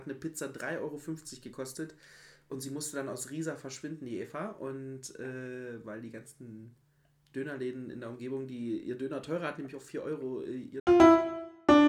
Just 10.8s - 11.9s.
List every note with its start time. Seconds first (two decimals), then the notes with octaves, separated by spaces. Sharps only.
10.87 F4
11.00 E4
11.69 D4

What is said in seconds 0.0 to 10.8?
hat eine Pizza 3,50 Euro gekostet und sie musste dann aus Riesa verschwinden, die Eva, und äh, weil die ganzen Dönerläden in der Umgebung, die ihr Döner teurer hat, nämlich auf 4 Euro, äh, ihr